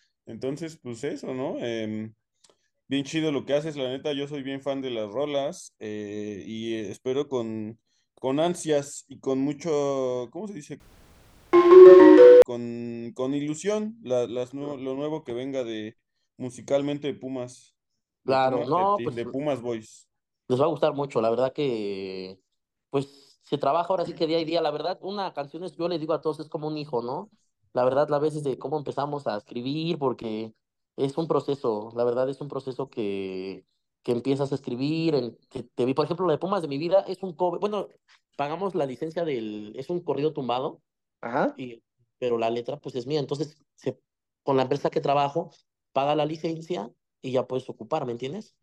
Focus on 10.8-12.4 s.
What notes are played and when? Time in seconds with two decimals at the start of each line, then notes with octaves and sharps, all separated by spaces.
11.53 F4
11.71 F#4
11.86 C#5
12.00 D#4
12.18 B4